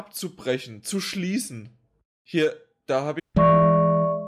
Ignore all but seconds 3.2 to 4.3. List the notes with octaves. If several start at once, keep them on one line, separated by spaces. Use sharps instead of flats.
E3 G#3 D5 E5 C#6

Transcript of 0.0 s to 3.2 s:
abzubrechen, zu schließen. Hier, da habe